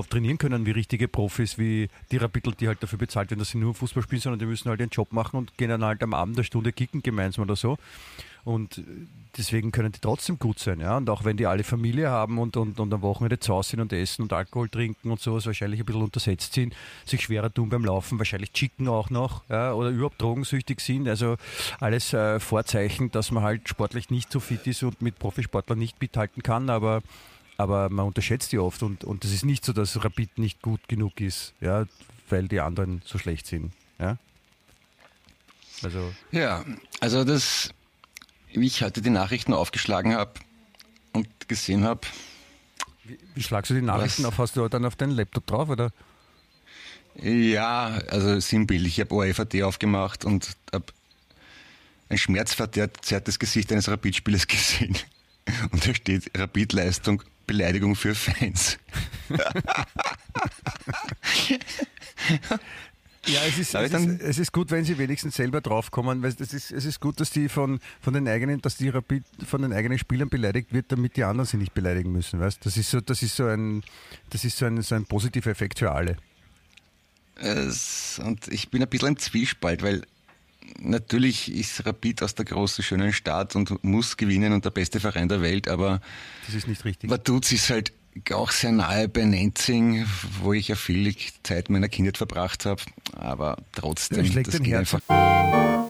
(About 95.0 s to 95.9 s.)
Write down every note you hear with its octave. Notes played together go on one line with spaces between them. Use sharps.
F#2 D#3 F#4 A4 F5 G5 C6
E2 A#3 D5 C#6